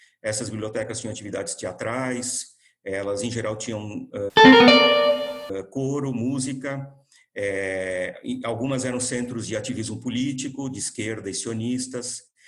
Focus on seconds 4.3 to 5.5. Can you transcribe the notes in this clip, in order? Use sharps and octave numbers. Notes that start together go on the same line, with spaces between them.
A4
C4
A#4
B3
D5